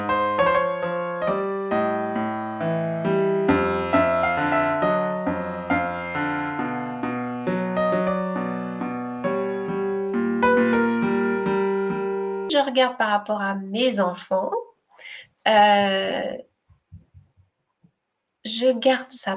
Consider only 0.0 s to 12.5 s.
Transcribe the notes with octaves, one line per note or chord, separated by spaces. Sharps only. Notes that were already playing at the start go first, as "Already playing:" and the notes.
Already playing: G#2
C5
F3 C#5
C5
C#5
F3
D#5
G3 D5
A2 D#5
A2
E3
G3
F2
F2 E5
F5
D3
E5
F#3 D#5
F2
F2 F5
D3
B2
B2
F#3
D#5
F#3
D5
B2
B2
G3 C#5
G3
A#2
B4
A#2
A#4
G3
G3
G3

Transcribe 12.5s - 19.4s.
je regarde par rapport à mes enfants, euh, je garde ça